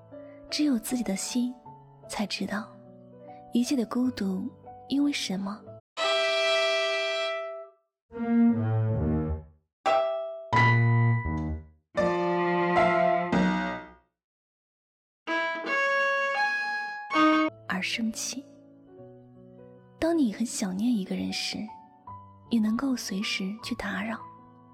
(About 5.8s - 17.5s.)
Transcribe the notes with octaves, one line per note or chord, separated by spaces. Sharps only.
G4 E5
A#3
A2
D#2
G4 E5
A#2 B5 B6
D#2
F3 D5
E5 F5
B1
E4
C#5
G#5
D#4 C#6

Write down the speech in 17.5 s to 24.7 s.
而生起。当你很想念一个人时，也能够随时去打扰，